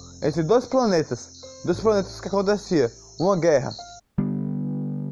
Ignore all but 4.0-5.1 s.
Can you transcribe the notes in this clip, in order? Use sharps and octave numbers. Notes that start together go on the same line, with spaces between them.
D3 G3 B3